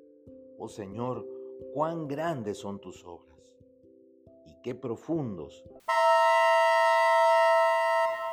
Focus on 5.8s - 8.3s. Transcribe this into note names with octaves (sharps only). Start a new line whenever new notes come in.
E5 A#5 C6